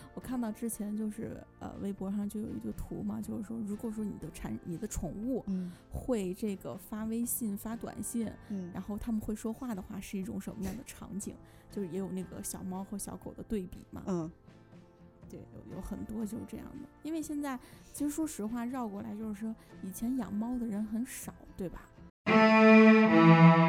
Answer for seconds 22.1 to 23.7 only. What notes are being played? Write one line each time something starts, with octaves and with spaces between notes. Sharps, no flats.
A3
E3